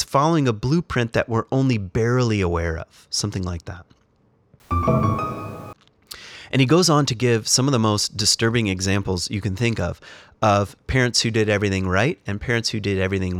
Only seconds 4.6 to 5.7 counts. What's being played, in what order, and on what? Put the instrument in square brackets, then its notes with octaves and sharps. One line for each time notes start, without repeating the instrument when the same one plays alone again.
[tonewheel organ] F2 [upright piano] D6
[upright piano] C#6
[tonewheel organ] C3 E3 A3 [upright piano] D6
[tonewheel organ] G#2 [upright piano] C#6
[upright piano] D#6